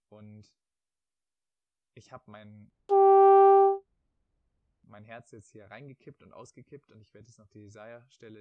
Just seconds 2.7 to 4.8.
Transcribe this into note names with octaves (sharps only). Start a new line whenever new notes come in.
G4